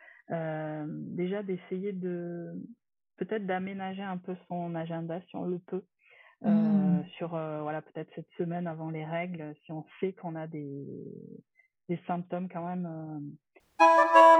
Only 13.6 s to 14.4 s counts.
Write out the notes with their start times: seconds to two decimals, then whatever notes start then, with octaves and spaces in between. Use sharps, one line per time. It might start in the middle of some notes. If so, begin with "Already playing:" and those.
13.80 E4 G#5
13.98 D5
14.06 E4
14.15 C#5